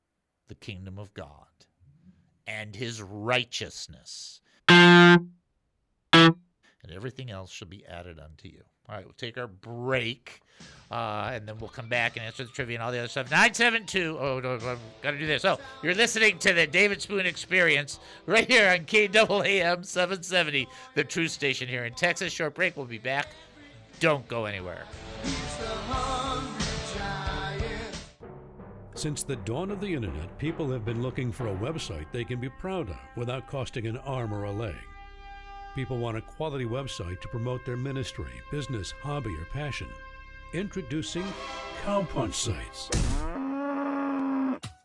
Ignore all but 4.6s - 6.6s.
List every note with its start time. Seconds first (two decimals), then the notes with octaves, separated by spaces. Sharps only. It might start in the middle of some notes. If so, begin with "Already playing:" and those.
4.70 F3
6.14 E3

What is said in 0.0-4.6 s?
the kingdom of God and his righteousness,